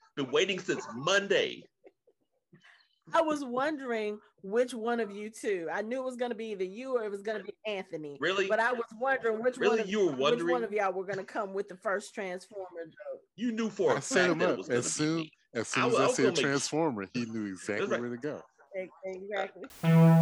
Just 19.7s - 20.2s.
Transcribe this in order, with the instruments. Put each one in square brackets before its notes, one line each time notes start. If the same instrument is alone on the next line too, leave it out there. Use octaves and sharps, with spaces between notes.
[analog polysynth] E3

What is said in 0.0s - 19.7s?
Been waiting since Monday. I was wondering which one of you two. I knew it was going to be either you or it was going to be Anthony. Really? But I was wondering which really? one. Of, you were wondering which one of y'all were going to come with the first Transformer joke. You knew for a fact that it was as soon as soon as I, I said Transformer, he knew exactly right. where to go. Exactly.